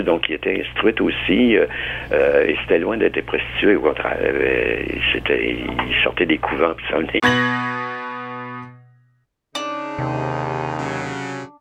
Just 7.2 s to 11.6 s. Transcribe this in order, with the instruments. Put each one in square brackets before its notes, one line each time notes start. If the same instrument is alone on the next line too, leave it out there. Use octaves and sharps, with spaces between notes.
[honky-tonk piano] B2 B3 G#6 A#6 F#7
[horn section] C#3 D#4 [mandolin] D4
[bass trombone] D#2 [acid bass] C3
[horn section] C#3 F#3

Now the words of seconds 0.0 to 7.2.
donc qui étaient instruites aussi, et c'était loin d'être prostituées. Au contraire, c'était, ils sortaient des couvents puis ça venait